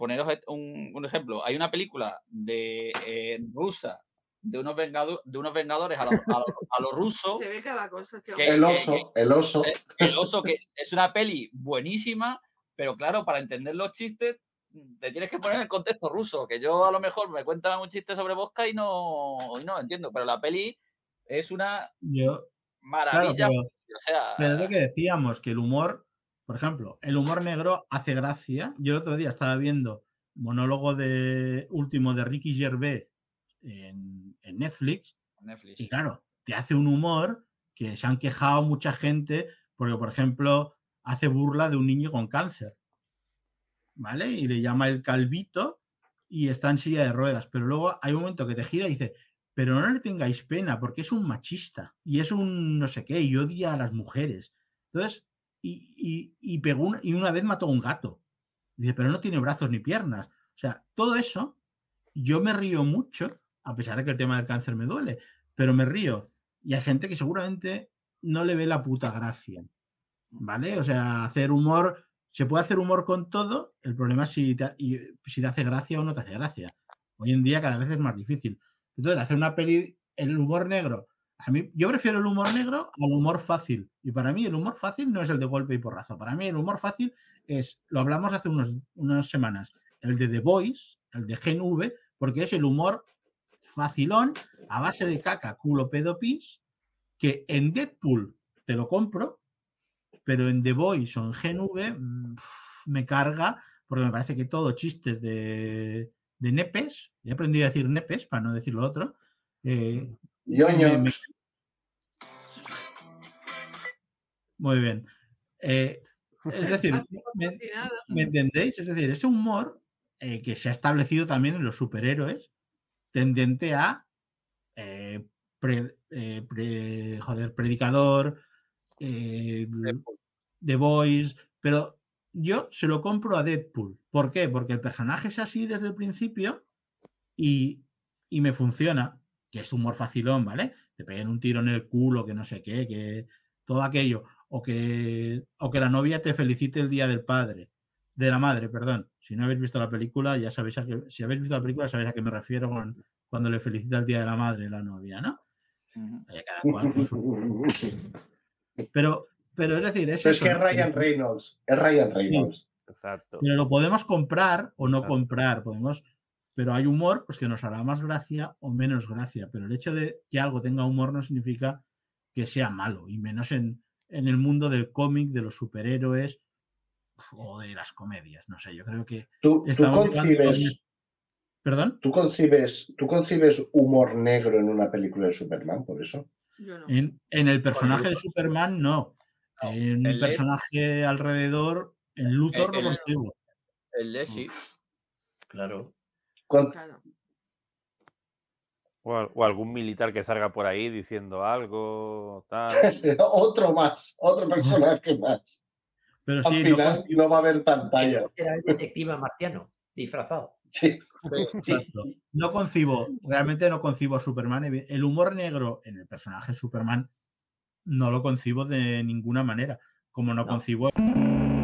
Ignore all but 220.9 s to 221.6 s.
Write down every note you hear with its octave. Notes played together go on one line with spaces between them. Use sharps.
A3
B3
C#3 A3 C#4
C#2